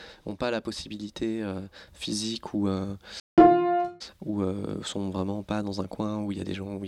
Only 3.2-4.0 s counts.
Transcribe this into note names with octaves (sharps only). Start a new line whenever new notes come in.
F4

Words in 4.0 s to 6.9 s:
euh, sont vraiment pas dans un coin où il y a des gens, où il